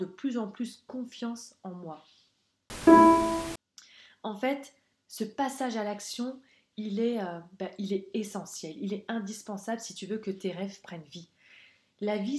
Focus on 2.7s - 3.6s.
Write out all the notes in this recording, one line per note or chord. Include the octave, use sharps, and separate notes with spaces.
E4